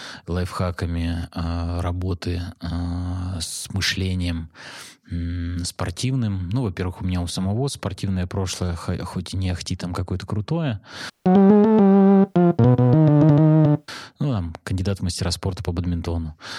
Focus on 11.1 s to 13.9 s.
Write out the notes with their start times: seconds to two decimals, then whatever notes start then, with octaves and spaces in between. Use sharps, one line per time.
11.26 F#3
11.35 G3
11.50 G#3
11.64 A3
11.78 G3
12.36 F3
12.59 A#2
12.64 B2
12.78 B2
12.93 D#3
13.07 D3
13.21 D#3
13.29 D3
13.38 D#3
13.65 D3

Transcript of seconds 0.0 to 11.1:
лайфхаками а, работы а, с мышлением спортивным. Ну, во-первых, у меня у самого спортивное прошлое, хоть и не ахти там какое-то крутое.